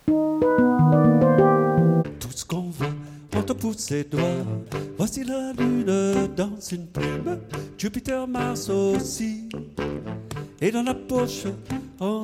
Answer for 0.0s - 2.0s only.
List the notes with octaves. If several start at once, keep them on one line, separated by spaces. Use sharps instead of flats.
D#4
B4
B3
D#3
D5
A#3
C5
G4
E3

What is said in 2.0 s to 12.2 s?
tout ce qu'on voit on te pousse ses doigts. Voici la lune dans une plume, Jupiter, Mars aussi. Et dans la poche, on